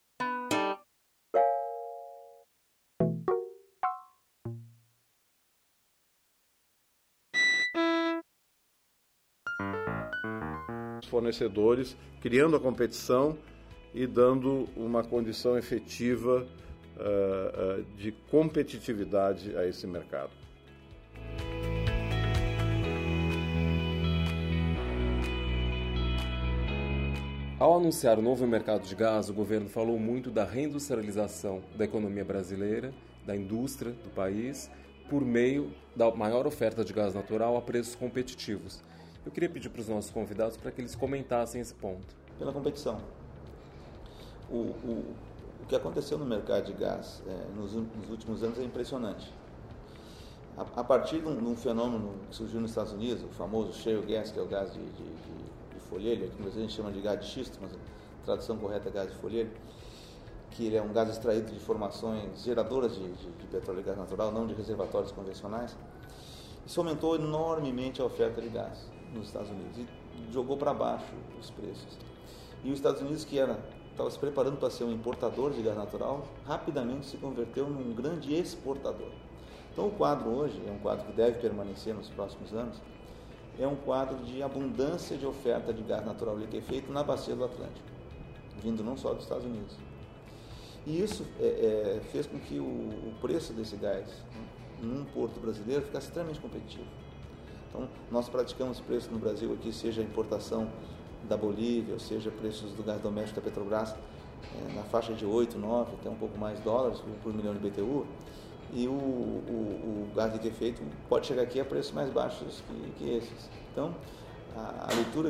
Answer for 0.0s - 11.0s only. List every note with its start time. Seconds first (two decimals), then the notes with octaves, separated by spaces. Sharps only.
0.20 B3
0.51 G3 D#4 A4 D#5
1.34 A#4 C#5 F5 G#5
3.00 B2 E3 A3
3.28 F#4 G4 A#4
3.83 F#5 C6 C#6 E6
4.45 A#2
7.35 B6
7.76 E4
9.47 F6
9.59 G2
9.73 A4
9.87 A1
10.00 D#5
10.13 F#6
10.24 A2
10.41 D#2
10.54 C6
10.68 A#2